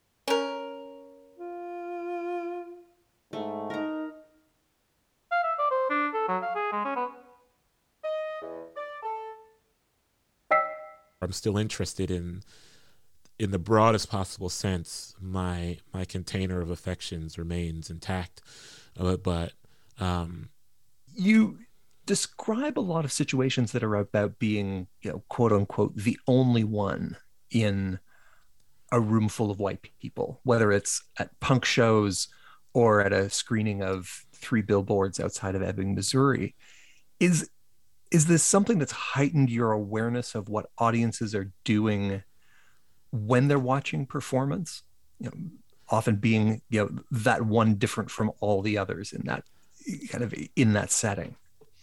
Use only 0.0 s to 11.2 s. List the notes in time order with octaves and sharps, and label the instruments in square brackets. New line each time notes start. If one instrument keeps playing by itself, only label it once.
[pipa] C#4 A#4
[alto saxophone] F4
[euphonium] G#2 [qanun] A3
[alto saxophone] D#4 [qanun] A#4 A#5
[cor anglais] F5
E5
D5
C5
D4
A4
F#3
F5
G#4
G#3
C#4
B3
[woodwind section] D#5
E2
D5
A4
[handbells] C#5 D#5 G5 E6 B6 C7